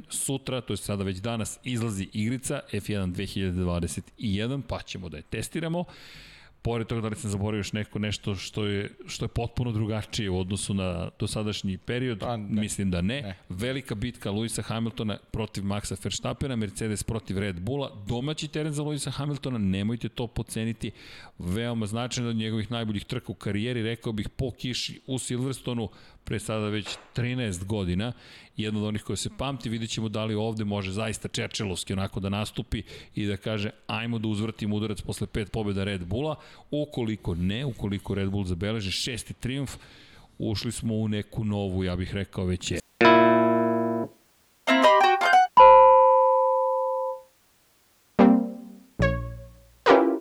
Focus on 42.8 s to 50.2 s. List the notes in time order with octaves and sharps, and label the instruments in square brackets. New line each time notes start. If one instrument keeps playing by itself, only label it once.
[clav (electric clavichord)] A#2 E4
[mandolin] A#3 C4 E4
G4 D#5 B5 C6
F#4 G5
F4 C#6 G6
F#5
[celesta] C5 A5 B5
[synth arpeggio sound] G3 A#3 C4
A#1 C#5
C#4 E4 F4 G4 A#4 B4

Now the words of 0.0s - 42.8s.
Sutra, to je sada već danas, izlazi igrica F1 2021, pa ćemo da je testiramo pored toga da li sam zaboravio još neko nešto što je, što je potpuno drugačije u odnosu na dosadašnji period, pa, ne. mislim da ne. ne. Velika bitka Luisa Hamiltona protiv Maxa Verstappena, Mercedes protiv Red Bulla, domaći teren za Luisa Hamiltona, nemojte to poceniti, veoma značajno od njegovih najboljih trka u karijeri, rekao bih po kiši u Silverstonu, pre sada već 13 godina, jedna od onih koja se pamti, vidjet ćemo da li ovde može zaista Čečelovski onako da nastupi i da kaže ajmo da uzvrtimo udarac posle pet pobjeda Red Bulla, ukoliko ne, ukoliko Red Bull zabeleže šesti triumf, ušli smo u neku novu, ja bih rekao, večeru.